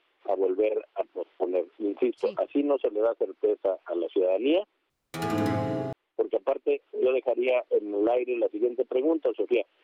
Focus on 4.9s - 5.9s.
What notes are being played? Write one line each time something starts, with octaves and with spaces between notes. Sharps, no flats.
E2
A2
G#2
F#2
C3